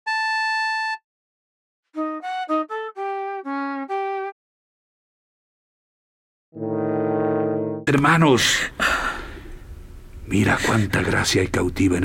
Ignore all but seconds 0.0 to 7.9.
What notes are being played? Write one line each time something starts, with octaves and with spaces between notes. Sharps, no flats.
A5
D#4
F#5
D#4
A4
G4
C#4
G4
A2 D3 D#3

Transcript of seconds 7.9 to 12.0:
hermanos. Mira cuánta gracia y cautiva en